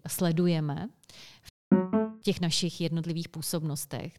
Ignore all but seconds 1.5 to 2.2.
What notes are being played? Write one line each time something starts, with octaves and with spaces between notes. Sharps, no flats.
F#3
A3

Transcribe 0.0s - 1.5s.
sledujeme v